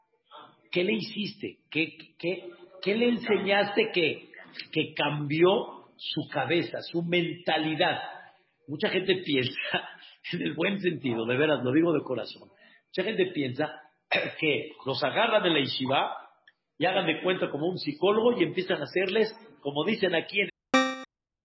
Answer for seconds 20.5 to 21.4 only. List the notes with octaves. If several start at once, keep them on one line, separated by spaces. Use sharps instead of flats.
C4 D6 A#6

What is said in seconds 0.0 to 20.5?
¿Qué le hiciste? ¿Qué, qué, ¿Qué le enseñaste que, que cambió su cabeza, su mentalidad? Mucha gente piensa, en el buen sentido, de veras, lo digo de corazón, mucha gente piensa que los agarran de la yeshiva y hagan de cuenta como un psicólogo y empiezan a hacerles, como dicen aquí en